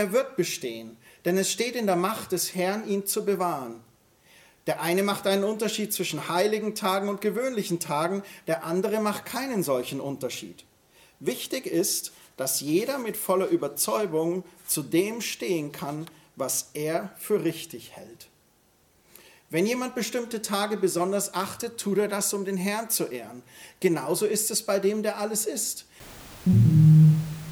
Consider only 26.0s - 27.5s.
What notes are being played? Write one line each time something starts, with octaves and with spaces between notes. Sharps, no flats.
F#3
A2
A#2
D#3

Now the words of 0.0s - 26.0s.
er wird bestehen, denn es steht in der Macht des Herrn, ihn zu bewahren. Der eine macht einen Unterschied zwischen heiligen Tagen und gewöhnlichen Tagen, der andere macht keinen solchen Unterschied. Wichtig ist, dass jeder mit voller Überzeugung zu dem stehen kann, was er für richtig hält. Wenn jemand bestimmte Tage besonders achtet, tut er das, um den Herrn zu ehren. Genauso ist es bei dem, der alles isst.